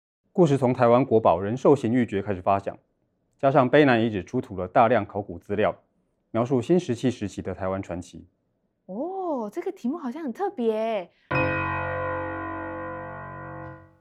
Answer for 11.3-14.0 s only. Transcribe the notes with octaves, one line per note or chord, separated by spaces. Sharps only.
F#1 D#7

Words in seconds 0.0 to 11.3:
故事从台湾国宝仁寿行玉珏开始发想，加上卑南遗址出土了大量考古资料，描述新石器时期的台湾传奇。哦，这个题目好像很特别。